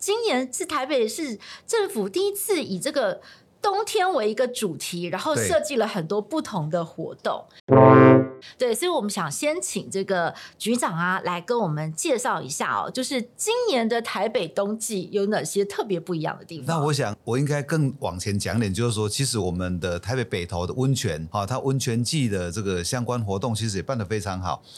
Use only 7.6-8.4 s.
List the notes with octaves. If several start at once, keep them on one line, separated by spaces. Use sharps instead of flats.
A2 C3